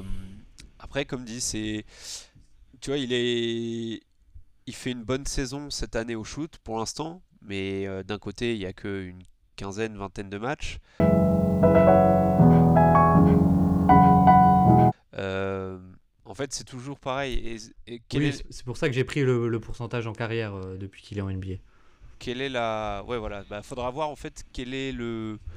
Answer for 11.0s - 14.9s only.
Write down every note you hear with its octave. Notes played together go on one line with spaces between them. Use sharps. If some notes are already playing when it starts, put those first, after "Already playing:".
Already playing: F#1 E2 E3 G#3 E4 B4 E5
F#1 E2 E3 B4 E5
B4 E5
C#5 F#5
E1 E2 B2 B3
E5 G#5
G#5 C#6
F#1 E2 C#3 G#3
F#1 E2 C#3 F#5 B5
F#5 B5
E2 B2 G#3 E4